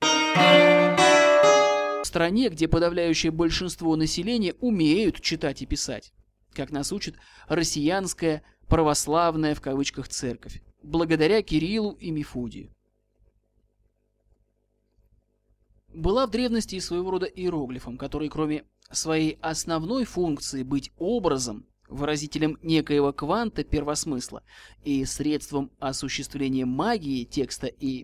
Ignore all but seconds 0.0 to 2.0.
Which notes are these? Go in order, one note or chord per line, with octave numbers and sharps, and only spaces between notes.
D#4 A#4
F3 D4
D4 E4 F#4
G#4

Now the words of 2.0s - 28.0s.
стране, где подавляющее большинство населения умеют читать и писать как нас учит россиянская православная в кавычках церковь, благодаря Кириллу и Мефодию. Была в древности и своего рода иероглифом, который кроме своей основной функции быть образом, выразителем некоего кванта первосмысла и средством осуществления магии текста и